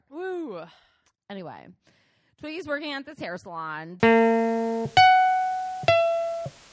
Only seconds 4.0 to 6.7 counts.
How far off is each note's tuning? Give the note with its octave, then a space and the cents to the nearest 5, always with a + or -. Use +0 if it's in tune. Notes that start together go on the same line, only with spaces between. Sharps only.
A#3 -40
F#5 +10
E5 +30